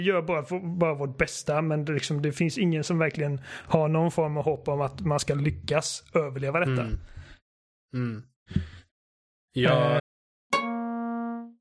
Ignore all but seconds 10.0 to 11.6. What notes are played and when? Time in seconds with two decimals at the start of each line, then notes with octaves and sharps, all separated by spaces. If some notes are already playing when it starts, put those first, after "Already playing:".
10.53 A#3 C#5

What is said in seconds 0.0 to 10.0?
gör bara, bara vårt bästa men det, liksom, det finns ingen som verkligen har någon form av hopp om att man ska lyckas överleva detta. Mm. Mm. Jag,